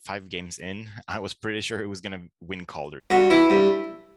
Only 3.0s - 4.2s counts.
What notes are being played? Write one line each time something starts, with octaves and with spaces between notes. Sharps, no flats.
G2 F#4
E3 E4
G2